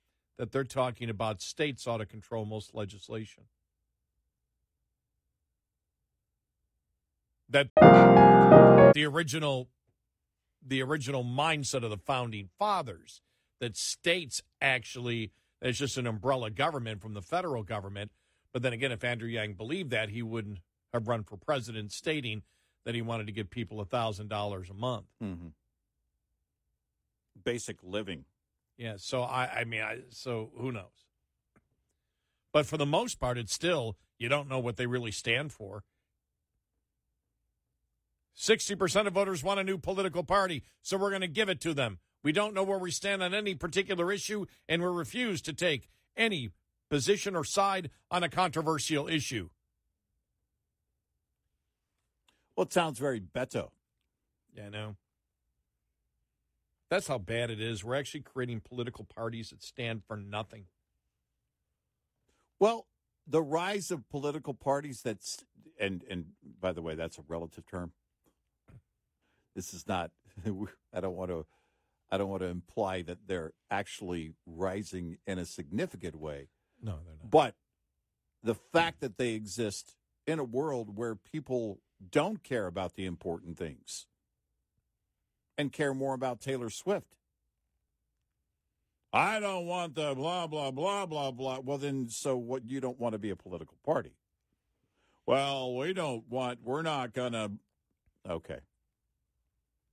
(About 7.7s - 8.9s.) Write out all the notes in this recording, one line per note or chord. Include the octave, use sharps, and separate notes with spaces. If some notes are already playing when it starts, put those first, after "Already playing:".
D#5
C2 C3 F3 A#3 F5
G#5
C2 C3 F3 A#3 D#5
C#5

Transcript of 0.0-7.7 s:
that they're talking about states ought to control most legislation. That